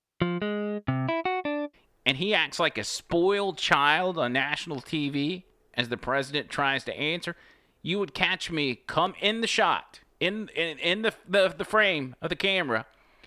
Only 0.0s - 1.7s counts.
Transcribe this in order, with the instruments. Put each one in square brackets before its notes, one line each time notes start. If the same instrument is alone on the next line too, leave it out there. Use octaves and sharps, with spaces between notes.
[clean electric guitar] F3
G#3
C3
E4
F#4
D4